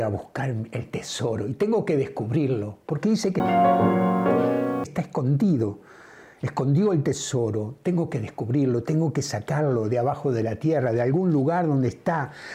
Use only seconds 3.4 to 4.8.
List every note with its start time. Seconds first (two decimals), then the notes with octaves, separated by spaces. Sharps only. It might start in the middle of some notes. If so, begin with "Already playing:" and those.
Already playing: A#2 F#3 C#4 F#5
3.48 F5
3.64 C#5
3.79 A#2 F#3 C#4
4.26 B2 A#3 C#4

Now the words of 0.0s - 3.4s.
a buscar el tesoro y tengo que descubrirlo, porque dice que